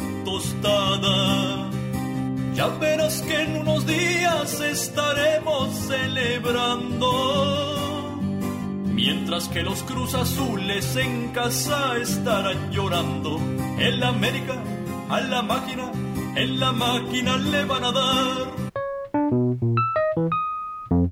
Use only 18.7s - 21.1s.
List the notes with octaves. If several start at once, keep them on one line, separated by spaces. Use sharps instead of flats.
C#5
D4
B2
A#2
E6
D#5
E3
D#6
F2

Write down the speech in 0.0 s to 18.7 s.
tostada. Ya verás que en unos días estaremos celebrando. Mientras que los Cruz Azules en casa estarán llorando. En la América, a la máquina, en la máquina le van a dar.